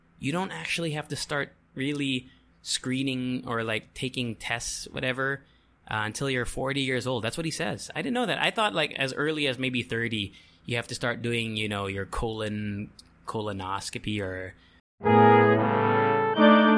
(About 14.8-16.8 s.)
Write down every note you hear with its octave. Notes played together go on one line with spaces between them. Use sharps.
A2 B3 G#4 A#4
C#3 G3 A4
A3 D4 D#4 D5 D6 G6